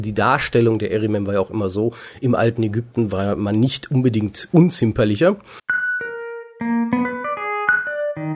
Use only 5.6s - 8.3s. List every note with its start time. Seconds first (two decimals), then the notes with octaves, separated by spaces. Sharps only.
5.70 F#6
6.01 A#4
6.61 A#3
6.93 B3
7.05 B4
7.24 D5
7.37 G#4
7.69 F#6
7.87 D5
8.17 D#3